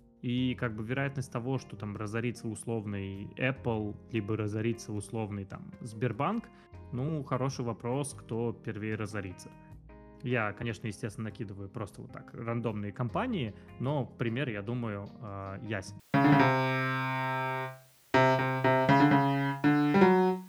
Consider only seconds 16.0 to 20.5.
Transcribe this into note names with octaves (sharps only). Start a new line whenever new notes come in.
C#3
D3
C#3
C3
C3
C3
C3
C#3
D3
C#3
D3
G3
F#3